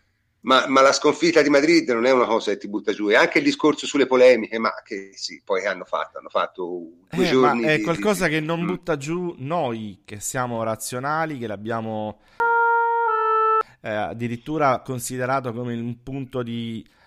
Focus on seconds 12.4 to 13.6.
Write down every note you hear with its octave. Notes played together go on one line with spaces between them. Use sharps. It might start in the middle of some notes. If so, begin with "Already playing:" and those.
Already playing: A#4
A4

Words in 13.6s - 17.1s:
eh, addirittura considerato come un punto di